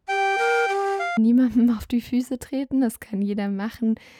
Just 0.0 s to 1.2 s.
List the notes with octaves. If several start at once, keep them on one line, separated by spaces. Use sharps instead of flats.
G4 G5
A#4
G4
F5